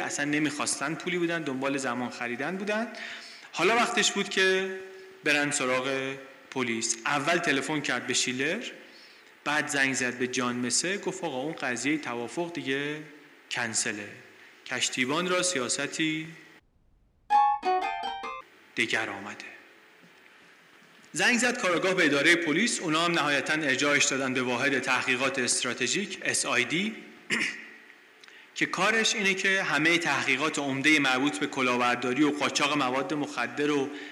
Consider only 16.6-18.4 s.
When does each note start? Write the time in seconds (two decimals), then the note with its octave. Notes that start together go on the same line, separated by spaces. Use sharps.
17.30 G#5 A5 C#6
17.63 D#4 F#4
17.81 F5 G5 A5 D#6
18.03 G5 A#5
18.23 C5 D6 D#6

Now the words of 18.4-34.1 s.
دیگر آمده. زنگ زد کارگاه به اداره پلیس. اونا هم نهایتا ارجاعش دادن به واحد تحقیقات استراتژیک SID که کارش اینه که همه تحقیقات عمده مربوط به کلاهبرداری و قاچاق مواد مخدر و